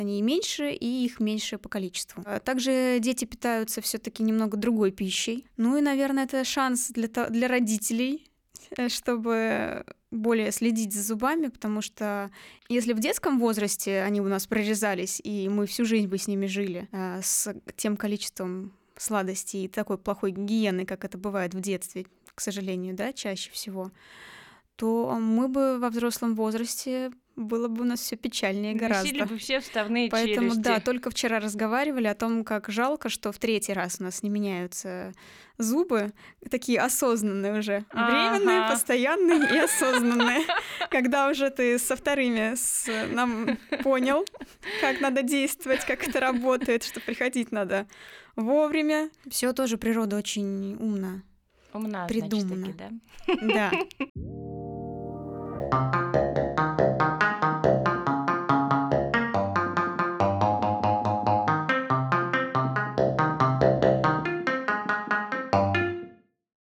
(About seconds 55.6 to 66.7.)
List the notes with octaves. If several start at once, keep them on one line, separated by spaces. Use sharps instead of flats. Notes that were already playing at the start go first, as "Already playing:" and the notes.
Already playing: C#2
C3
F3
C#2
C#2
D#3
C2
D#3
G#3
D#3
C2
F3
C#3
F3
C#3
C#3
C#2
A#3
G2
F3
F3
F3
G2
G#2
G#2
G#2
G#2
G#2
D#3
C4
C3
F3
C4
C3
G#3
C2
D#3
C3
C2
C2
D#3
F4
C4
G#3
G#3
G#3
C4
G2
F4